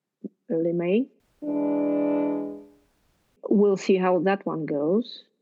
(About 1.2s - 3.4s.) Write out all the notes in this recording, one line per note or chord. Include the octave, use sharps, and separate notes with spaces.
E3 G#3 D4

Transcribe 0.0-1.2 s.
early May.